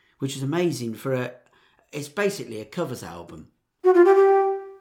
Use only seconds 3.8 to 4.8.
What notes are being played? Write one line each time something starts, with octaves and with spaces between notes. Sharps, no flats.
F#4
F4
G4
G4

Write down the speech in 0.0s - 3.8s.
which is amazing for a it's basically a covers album.